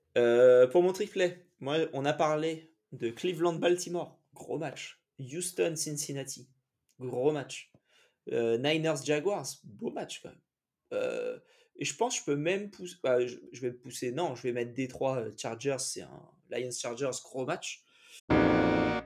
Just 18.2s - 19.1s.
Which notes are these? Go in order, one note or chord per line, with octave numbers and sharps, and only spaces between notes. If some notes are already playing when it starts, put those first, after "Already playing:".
A1 F2 A#3 D#4 F#4 D5